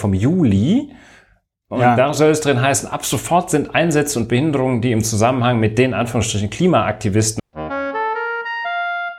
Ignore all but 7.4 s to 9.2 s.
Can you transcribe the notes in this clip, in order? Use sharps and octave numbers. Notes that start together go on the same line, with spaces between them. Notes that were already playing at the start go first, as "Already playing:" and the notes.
D#2
C#4
A4
A#4
A#5
F5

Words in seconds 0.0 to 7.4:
vom Juli und ja. da soll es drin heißen, ab sofort sind Einsätze und Behinderungen, die im Zusammenhang mit den Anführungsstrichen Klimaaktivisten